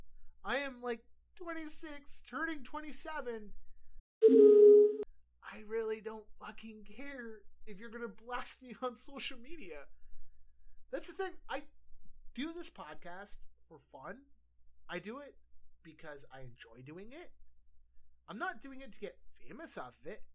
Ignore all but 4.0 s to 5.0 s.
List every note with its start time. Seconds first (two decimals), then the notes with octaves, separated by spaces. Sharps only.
4.22 A4
4.29 C4
4.37 G#4